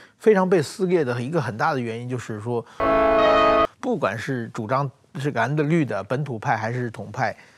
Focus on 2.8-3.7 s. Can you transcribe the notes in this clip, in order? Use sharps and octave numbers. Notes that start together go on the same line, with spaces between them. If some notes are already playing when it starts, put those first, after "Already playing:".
Already playing: C#3 E3 A3
D#5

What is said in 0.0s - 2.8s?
非常被撕裂的一个很大的原因，就是说，